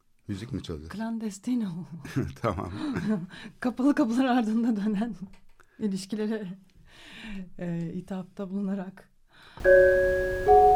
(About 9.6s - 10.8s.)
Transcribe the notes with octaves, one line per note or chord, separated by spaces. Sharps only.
F#4 C#5 D5 G#6
G#4 F#5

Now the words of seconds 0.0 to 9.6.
Müzik mi çalacağız? clandestino, tamam. kapalı kapılar ardında dönen ilişkilere e, ithafta bulunarak